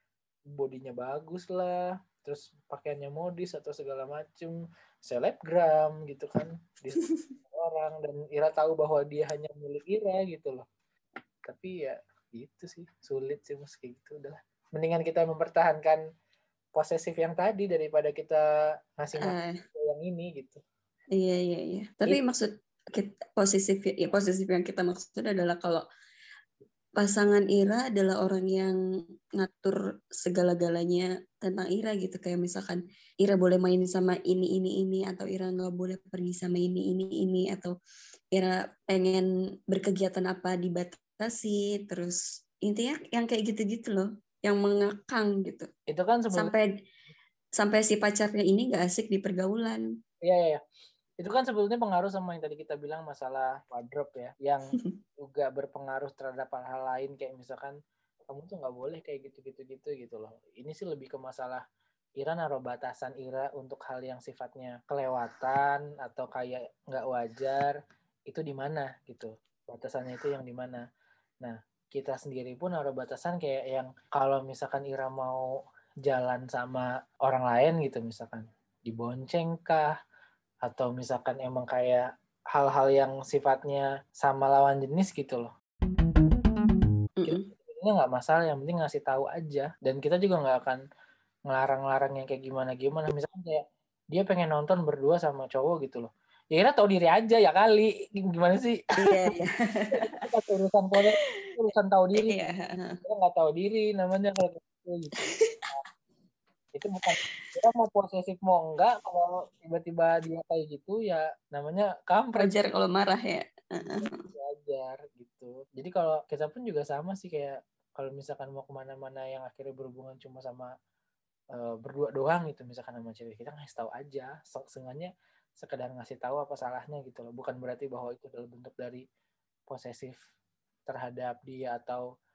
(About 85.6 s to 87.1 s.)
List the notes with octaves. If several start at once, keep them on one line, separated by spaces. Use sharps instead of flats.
F#3
E3
D#3
B3
A3
G#3
F#3
G#2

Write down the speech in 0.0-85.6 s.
bodinya bagus lah terus pakaiannya modis atau segala macem selebgram gitu kan di orang dan Ira tahu bahwa dia hanya milik Ira gitu loh tapi ya gitu sih sulit sih mas kayak gitu udah mendingan kita mempertahankan posesif yang tadi daripada kita ngasih uh, yang ini gitu. Iya iya iya. Tapi It, maksud kita, posesif ya posesif yang kita maksud adalah kalau pasangan Ira adalah orang yang ngatur segala-galanya tentang Ira gitu. Kayak misalkan Ira boleh main sama ini ini ini atau Ira nggak boleh pergi sama ini ini ini atau Ira pengen berkegiatan apa dibatasi terus intinya yang kayak gitu-gitu loh yang mengekang gitu. Itu kan sebelum... sampai sampai si pacarnya ini nggak asik di pergaulan. Iya iya ya itu kan sebetulnya pengaruh sama yang tadi kita bilang masalah wardrobe ya yang juga berpengaruh terhadap hal-hal lain. Kayak misalkan kamu tuh nggak boleh kayak gitu gitu gitu gitu loh. Ini sih lebih ke masalah Ira naruh batasan Ira untuk hal yang sifatnya kelewatan atau kayak nggak wajar. Itu di mana gitu? Batasannya itu yang di mana? Nah kita sendiri pun naruh batasan kayak yang kalau misalkan Ira mau jalan sama orang lain gitu misalkan dibonceng kah atau misalkan emang kayak hal-hal yang sifatnya sama lawan jenis gitu loh.